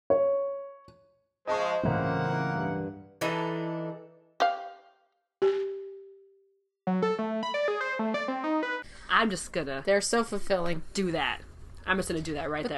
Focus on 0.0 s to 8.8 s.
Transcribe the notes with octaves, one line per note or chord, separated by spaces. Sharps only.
C#5
F3 G#3 C5 D#5 A5 C#6
C#2 A2 C#3 E3 F#3 A#3 C4 F#5
G2
E3 D4 D#4 A4
G4 F5
G4
F#3
A4
A3
B5
D5
G#4
C5
A3
D5
C4
D#4
B4